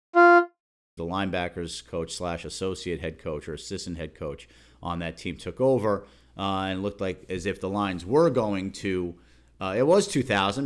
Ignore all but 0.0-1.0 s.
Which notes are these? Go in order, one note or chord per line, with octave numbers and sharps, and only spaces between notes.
F4